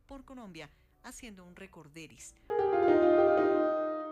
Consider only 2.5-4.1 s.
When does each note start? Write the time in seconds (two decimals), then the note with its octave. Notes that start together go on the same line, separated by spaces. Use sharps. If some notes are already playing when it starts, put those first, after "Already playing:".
Already playing: G#4 A#4
2.59 G4
2.73 F4
2.83 F4
2.88 D#4
3.02 F4
3.18 G4
3.27 F4
3.37 D#4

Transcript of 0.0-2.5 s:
por Colombia, haciendo un recorderis,